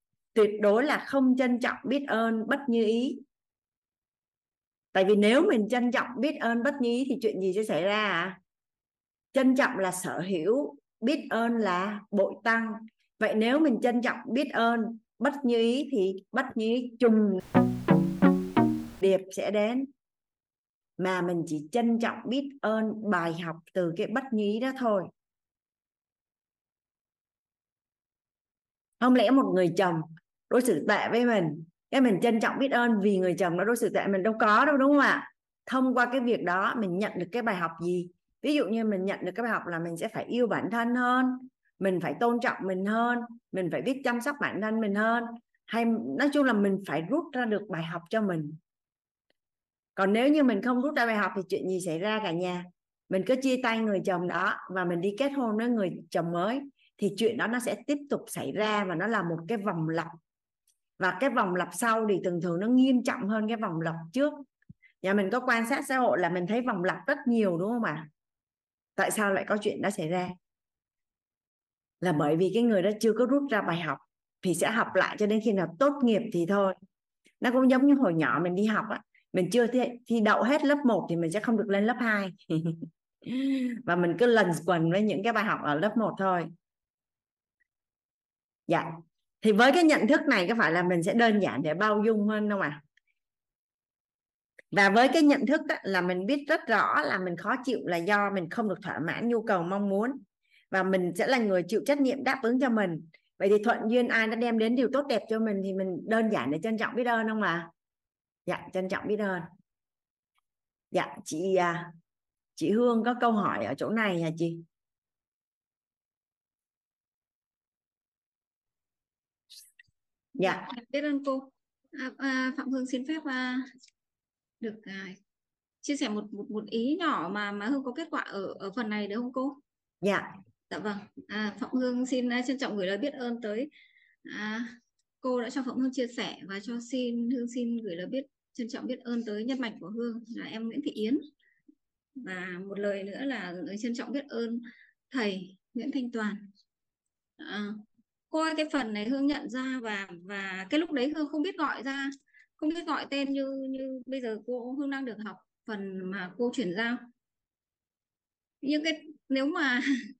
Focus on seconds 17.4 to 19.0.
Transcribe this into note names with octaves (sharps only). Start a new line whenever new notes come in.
B2 F#3 B3
D#3 F#3 C#4 E4
F#3 C#4 F#4
B2 A#3 D#4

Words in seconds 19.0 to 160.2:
điệp sẽ đến. Mà mình chỉ trân trọng, biết ơn, bài học từ cái bất như ý đó thôi. Không lẽ một người chồng đối xử tệ với mình? Cái mình trân trọng, biết ơn vì người chồng đó đối xử tệ mình đâu có đâu, đúng không ạ? Thông qua cái việc đó, mình nhận được cái bài học gì? Ví dụ như mình nhận được cái bài học là mình sẽ phải yêu bản thân hơn, mình phải tôn trọng mình hơn, mình phải biết chăm sóc bản thân mình hơn, hay nói chung là mình phải rút ra được bài học cho mình. Còn nếu như mình không rút ra bài học thì chuyện gì xảy ra cả nhà? Mình cứ chia tay người chồng đó và mình đi kết hôn với người chồng mới, thì chuyện đó nó sẽ tiếp tục xảy ra và nó là một cái vòng lặp. Và cái vòng lặp sau thì thường thường nó nghiêm trọng hơn cái vòng lặp trước. Nhà mình có quan sát xã hội là mình thấy vòng lặp rất nhiều, đúng không ạ? Tại sao lại có chuyện đó xảy ra? Là bởi vì cái người đó chưa có rút ra bài học thì sẽ học lại cho đến khi nào tốt nghiệp thì thôi. Nó cũng giống như hồi nhỏ mình đi học á mình chưa thi, thi đậu hết lớp 1 thì mình sẽ không được lên lớp 2 và mình cứ lần quần với những cái bài học ở lớp 1 thôi. Dạ. Thì với cái nhận thức này có phải là mình sẽ đơn giản để bao dung hơn không ạ? à? Và với cái nhận thức đó, là mình biết rất rõ là mình khó chịu là do mình không được thỏa mãn nhu cầu mong muốn. Và mình sẽ là người chịu trách nhiệm đáp ứng cho mình. Vậy thì thuận duyên ai đã đem đến điều tốt đẹp cho mình thì mình đơn giản để trân trọng biết ơn không à dạ trân trọng biết ơn. Dạ chị à, chị Hương có câu hỏi ở chỗ này hả chị? Dạ, dạ biết ơn cô. À, à, Phạm Hương xin phép à, được à, chia sẻ một, một một ý nhỏ mà mà Hương có kết quả ở ở phần này được không cô? Dạ. Dạ vâng. À, Phạm Hương xin à, trân trọng gửi lời biết ơn tới. À, cô đã cho Phạm Hương chia sẻ và cho xin Hương xin gửi lời biết trân trọng biết ơn tới nhân mạch của Hương là em Nguyễn Thị Yến. Và một lời nữa là trân trọng biết ơn thầy Nguyễn Thanh Toàn. À, qua cái phần này Hương nhận ra và và cái lúc đấy Hương không biết gọi ra không biết gọi tên như như bây giờ cô Hương đang được học phần mà cô chuyển giao. Nhưng cái nếu mà